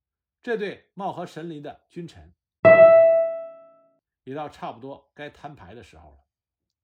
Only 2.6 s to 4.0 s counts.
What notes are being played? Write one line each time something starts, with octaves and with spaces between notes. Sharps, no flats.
E5